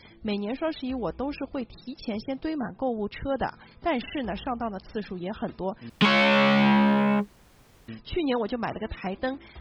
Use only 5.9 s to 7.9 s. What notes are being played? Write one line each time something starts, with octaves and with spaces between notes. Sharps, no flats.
G#3 C#5